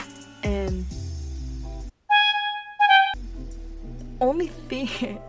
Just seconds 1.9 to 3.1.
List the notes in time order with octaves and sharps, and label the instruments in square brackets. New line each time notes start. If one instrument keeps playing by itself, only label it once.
[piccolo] G#5
G#5
G5